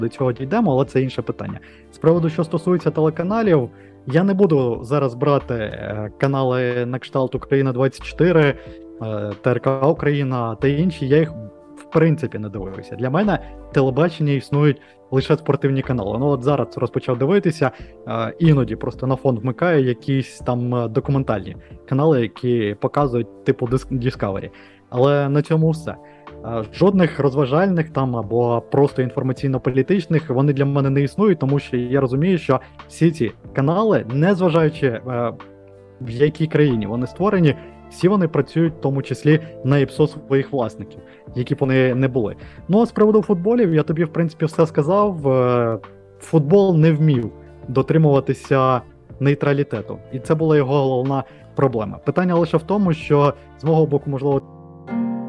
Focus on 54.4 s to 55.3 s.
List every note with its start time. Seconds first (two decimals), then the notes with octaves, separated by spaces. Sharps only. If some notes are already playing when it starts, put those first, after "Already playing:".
Already playing: F2 D#3 F4
54.87 C3 G3 A#3 F4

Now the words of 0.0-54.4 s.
до цього дійдемо, але це інше питання. З приводу, що стосується телеканалів, я не буду зараз брати е, канали на кшталт Україна 24, е, ТРК Україна та інші. Я їх в принципі не дивився. Для мене телебачення існують лише спортивні канали. Ну от зараз розпочав дивитися, е, іноді просто на фон вмикаю якісь там е, документальні канали, які показують типу Discovery. Але на цьому все. Е, жодних розважальних там або просто інформаційно-політичних вони для мене не існують, тому що я розумію, що всі ці канали, незважаючи в якій країні вони створені, всі вони працюють в тому числі на ІПСО своїх власників, які б вони не були. Ну а з приводу футболів, я тобі, в принципі, все сказав. Е, футбол не вмів дотримуватися нейтралітету, і це була його головна проблема. Питання лише в тому, що з мого боку, можливо,